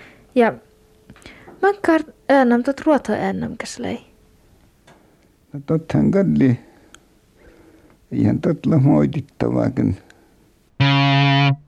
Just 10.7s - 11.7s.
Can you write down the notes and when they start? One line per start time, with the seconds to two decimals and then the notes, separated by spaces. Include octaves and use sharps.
10.80 C#3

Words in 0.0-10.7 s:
Ja makkar äänam tot ruota äänam käslei. No tothan kalli. Ihan totla moitittavaakin.